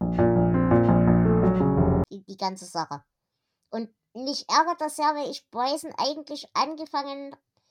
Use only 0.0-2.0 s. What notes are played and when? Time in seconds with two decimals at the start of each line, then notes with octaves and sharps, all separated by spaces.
0.01 A#1
0.18 A#2
0.36 A#1
0.54 C4
0.71 A#2
0.89 A#1
1.08 A#1
1.25 A3
1.43 F#3
1.60 C#3
1.77 F1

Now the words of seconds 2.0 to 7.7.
die, die ganze Sache. Und mich ärgert das sehr, weil ich Bryson eigentlich angefangen